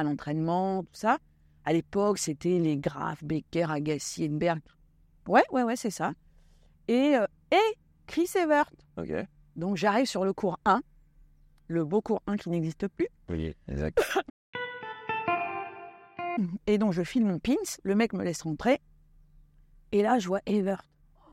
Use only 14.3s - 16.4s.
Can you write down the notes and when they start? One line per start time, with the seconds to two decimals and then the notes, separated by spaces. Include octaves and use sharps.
14.55 B4
14.83 A4
15.09 A4
15.28 F4
15.37 G4
16.19 F4